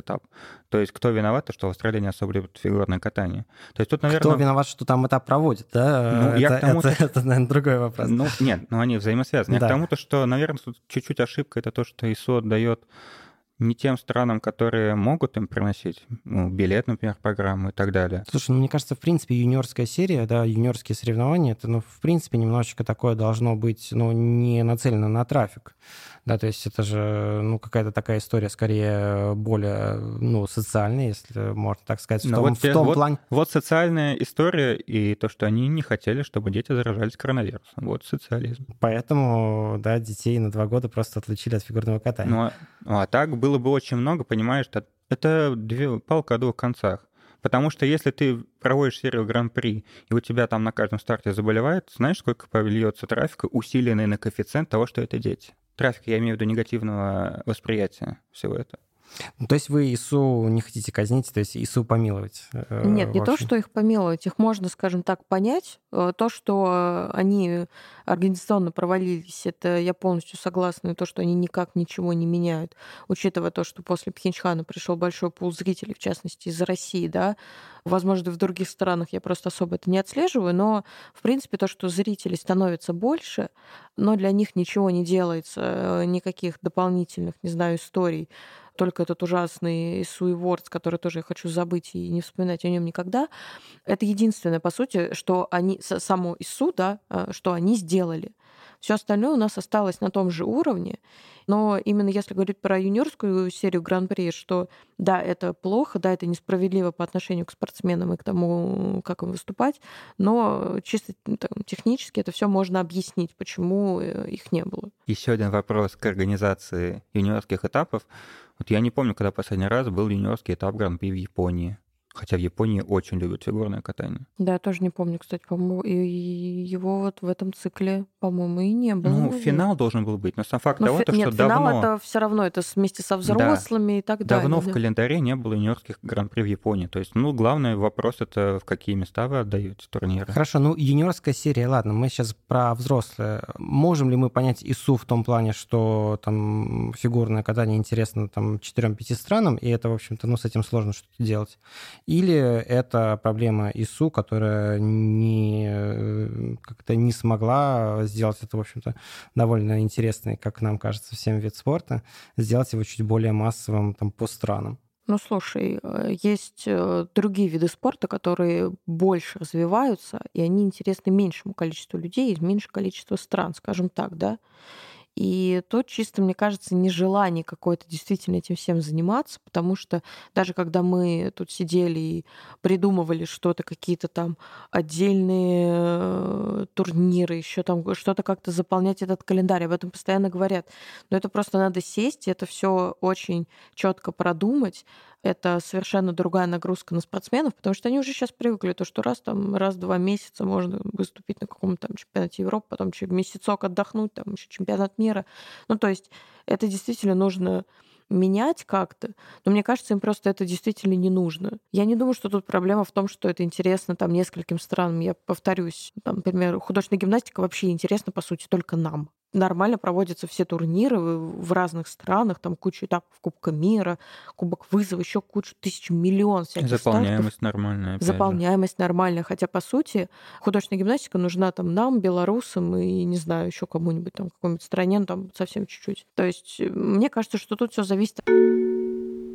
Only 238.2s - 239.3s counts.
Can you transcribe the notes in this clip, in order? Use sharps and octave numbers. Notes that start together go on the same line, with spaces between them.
A#3 F#4 A4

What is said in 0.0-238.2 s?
этап. То есть кто виноват, что в Австралии не особо любят фигурное катание. То есть тут, наверное... Кто виноват, что там этап проводят, да? Ну, это, я к тому, это, это, это, наверное, другой вопрос. Ну, нет, ну они взаимосвязаны. Да. Я к тому, то, что, наверное, тут чуть-чуть ошибка, это то, что ИСО дает не тем странам, которые могут им приносить ну, билет, например, программу и так далее. Слушай, ну мне кажется, в принципе, юниорская серия, да, юниорские соревнования, это, ну, в принципе, немножечко такое должно быть, ну, не нацелено на трафик. Да, то есть это же, ну, какая-то такая история, скорее, более, ну, социальная, если можно так сказать, в Но том, вот, в том вот, плане. Вот социальная история и то, что они не хотели, чтобы дети заражались коронавирусом. Вот социализм. Поэтому, да, детей на два года просто отлучили от фигурного катания. Ну, а, а так было бы очень много, понимаешь, это две, палка о двух концах. Потому что если ты проводишь серию Гран-при, и у тебя там на каждом старте заболевает, знаешь, сколько повльется трафика, усиленный на коэффициент того, что это дети? Трафик, я имею в виду негативного восприятия всего этого. Ну, то есть вы ИСУ не хотите казнить, то есть ИСУ помиловать? Э, Нет, не то, что их помиловать, их можно, скажем так, понять. Э, то, что они организационно провалились, это я полностью согласна, и то, что они никак ничего не меняют, учитывая то, что после Пхенчхана пришел большой пул зрителей, в частности, из России, да, возможно, в других странах я просто особо это не отслеживаю, но, в принципе, то, что зрителей становится больше, но для них ничего не делается, э, никаких дополнительных, не знаю, историй, только этот ужасный Суи Вордс, который тоже я хочу забыть и не вспоминать о нем никогда. Это единственное, по сути, что они, само ИСУ, да, э, что они сделали. Все остальное у нас осталось на том же уровне. Но именно если говорить про юниорскую серию Гран-при, что да, это плохо, да, это несправедливо по отношению к спортсменам и к тому, как им выступать, но чисто там, технически это все можно объяснить, почему э, их не было. Еще один вопрос к организации юниорских этапов. Вот я не помню, когда последний раз был юниорский этап Гран-при в Японии. Хотя в Японии очень любят фигурное катание. Да, я тоже не помню, кстати, по-моему, и его вот в этом цикле, по-моему, и не было. Ну, наверное. финал должен был быть, но сам факт но того, фи- то, нет, что финал давно... это все равно, это вместе со взрослыми да. и так далее. Давно да. в календаре не было юниорских гран-при в Японии. То есть, ну, главный вопрос это в какие места вы отдаете турниры. Хорошо, ну, юниорская серия, ладно, мы сейчас про взрослые. Можем ли мы понять ИСУ в том плане, что там фигурное катание интересно там 4-5 странам, и это, в общем-то, ну, с этим сложно что-то делать? Или это проблема ИСУ, которая не, как-то не смогла сделать это, в общем-то, довольно интересный, как нам кажется, всем вид спорта, сделать его чуть более массовым там, по странам. Ну, слушай, э, есть э, другие виды спорта, которые больше развиваются, и они интересны меньшему количеству людей из меньшего количества стран, скажем так, да. И тут чисто, мне кажется, нежелание какое-то действительно этим всем заниматься, потому что даже когда мы тут сидели и придумывали что-то, какие-то там отдельные э, турниры, еще там что-то как-то заполнять этот календарь, об этом постоянно говорят. Но это просто надо сесть это все очень четко продумать, это совершенно другая нагрузка на спортсменов, потому что они уже сейчас привыкли, то, что раз там, раз в два месяца можно выступить на каком-то там чемпионате Европы, потом месяцок отдохнуть, там еще чемпионат мира. Ну, то есть это действительно нужно менять как-то, но мне кажется, им просто это действительно не нужно. Я не думаю, что тут проблема в том, что это интересно там нескольким странам. Я повторюсь, там, например, художественная гимнастика вообще интересна, по сути, только нам нормально проводятся все турниры в разных странах, там куча этапов Кубка мира, Кубок вызова, еще кучу тысяч, миллион всяких Заполняемость стартов. нормальная. Заполняемость же. нормальная, хотя, по сути, художественная гимнастика нужна там нам, белорусам и, не знаю, еще кому-нибудь там, какой-нибудь стране, ну, там совсем чуть-чуть. То есть мне кажется, что тут все зависит